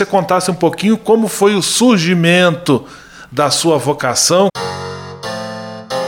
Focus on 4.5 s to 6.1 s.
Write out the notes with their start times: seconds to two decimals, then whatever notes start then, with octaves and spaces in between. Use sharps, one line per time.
4.55 F#2 C#3 F#3 A#3
5.23 A2 F3 A3
5.90 C3 F3 G#3 C4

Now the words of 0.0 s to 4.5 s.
contasse um pouquinho como foi o surgimento da sua vocação,